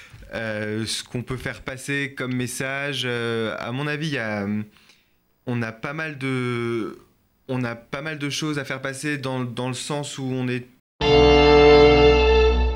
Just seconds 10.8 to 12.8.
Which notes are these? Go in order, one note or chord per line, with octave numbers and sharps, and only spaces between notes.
B1 D3 A4 F5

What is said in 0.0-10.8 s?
euh, ce qu'on peut faire passer comme message. Euh, à mon avis, il y a, on a pas mal de, on a pas mal de choses à faire passer dans, dans le sens où on est